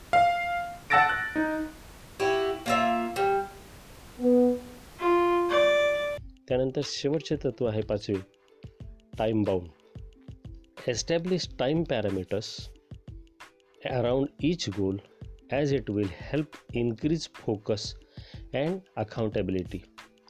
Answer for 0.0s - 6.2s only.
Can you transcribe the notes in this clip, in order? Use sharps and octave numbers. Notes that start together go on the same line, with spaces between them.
F5
F#5 A5 E6 A6 A#6 D7
F#6
D#4
E4 F#4 G4
A#3 F4 E5
G3
B3
F4
D5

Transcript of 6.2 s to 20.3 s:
त्यानंतर शेवटचे तत्व आहे पाचवे time bound establish time parameters around each goal as it will help increase focus and accountability